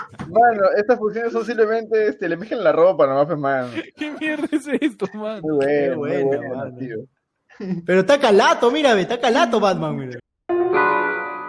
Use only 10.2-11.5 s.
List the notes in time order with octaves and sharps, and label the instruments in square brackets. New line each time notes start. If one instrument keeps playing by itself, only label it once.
[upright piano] F4
F#4
[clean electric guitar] F#3 D4 F4 B4 [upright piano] G#4